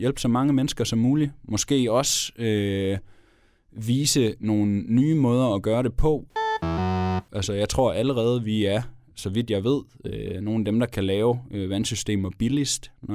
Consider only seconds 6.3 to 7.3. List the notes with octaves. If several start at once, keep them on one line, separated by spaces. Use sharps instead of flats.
A4
E2
F#2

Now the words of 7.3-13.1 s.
Altså jeg tror allerede, vi er, så vidt jeg ved, øh, nogle af dem, der kan lave øh, vandsystemer billigst, når